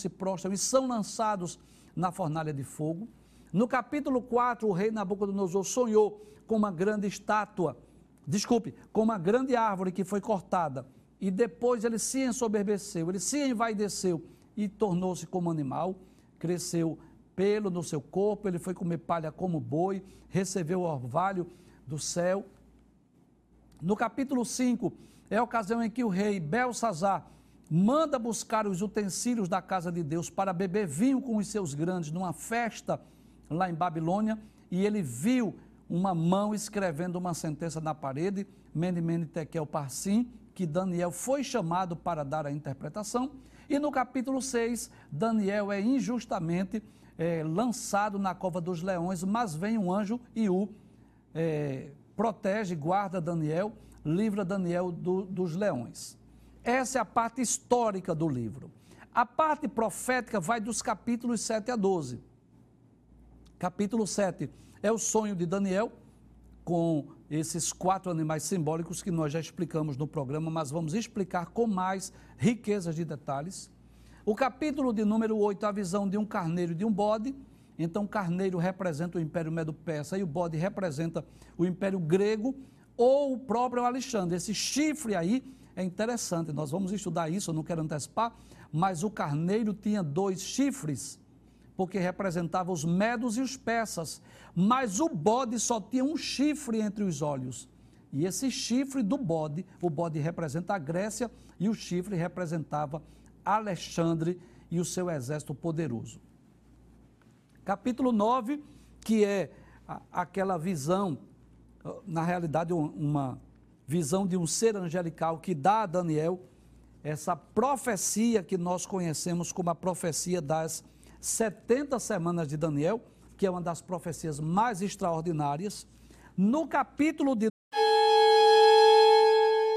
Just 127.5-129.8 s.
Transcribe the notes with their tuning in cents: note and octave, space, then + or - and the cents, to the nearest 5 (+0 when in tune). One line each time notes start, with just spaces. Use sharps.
A4 +0 G#5 +0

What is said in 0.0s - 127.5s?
se prostram e são lançados na fornalha de fogo. No capítulo 4, o rei Nabucodonosor sonhou com uma grande estátua, desculpe, com uma grande árvore que foi cortada. E depois ele se ensoberbeceu, ele se envaideceu e tornou-se como animal, cresceu pelo no seu corpo, ele foi comer palha como boi, recebeu o orvalho do céu. No capítulo 5, é a ocasião em que o rei Belsazar manda buscar os utensílios da casa de Deus para beber vinho com os seus grandes numa festa lá em Babilônia, e ele viu uma mão escrevendo uma sentença na parede, Mene Mene Tekel Parsim, que Daniel foi chamado para dar a interpretação. E no capítulo 6, Daniel é injustamente é, lançado na cova dos leões, mas vem um anjo e o é, protege, guarda Daniel, livra Daniel do, dos leões. Essa é a parte histórica do livro. A parte profética vai dos capítulos 7 a 12 capítulo 7 é o sonho de Daniel, com esses quatro animais simbólicos que nós já explicamos no programa, mas vamos explicar com mais riquezas de detalhes. O capítulo de número 8, a visão de um carneiro e de um bode. Então, o carneiro representa o Império Medo-Persa e o bode representa o Império Grego ou o próprio Alexandre. Esse chifre aí é interessante, nós vamos estudar isso, eu não quero antecipar, mas o carneiro tinha dois chifres porque representava os medos e os persas, mas o bode só tinha um chifre entre os olhos. E esse chifre do bode, o bode representa a Grécia e o chifre representava Alexandre e o seu exército poderoso. Capítulo 9, que é aquela visão, na realidade, uma visão de um ser angelical que dá a Daniel essa profecia que nós conhecemos como a profecia das 70 semanas de Daniel, que é uma das profecias mais extraordinárias. No capítulo de